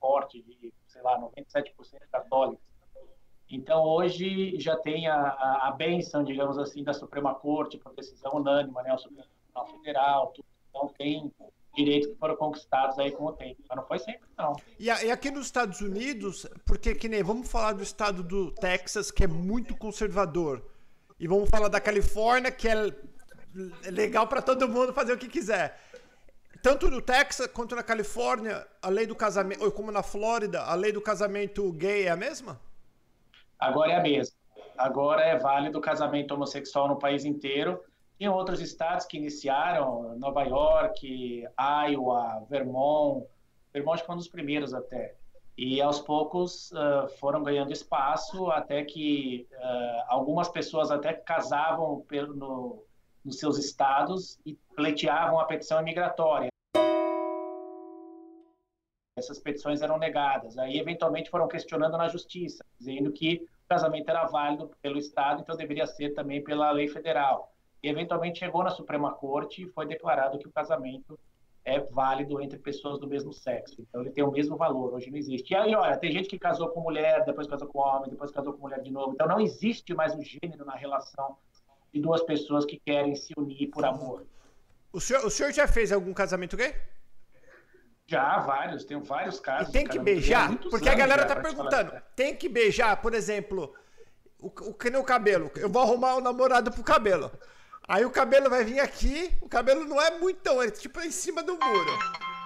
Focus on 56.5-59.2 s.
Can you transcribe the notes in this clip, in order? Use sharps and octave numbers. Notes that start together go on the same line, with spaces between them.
E4 F#4 D#5